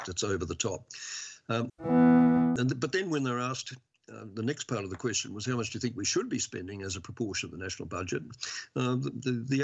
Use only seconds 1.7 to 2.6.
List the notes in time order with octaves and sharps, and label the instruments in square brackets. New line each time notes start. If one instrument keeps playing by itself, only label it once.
[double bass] E3 B3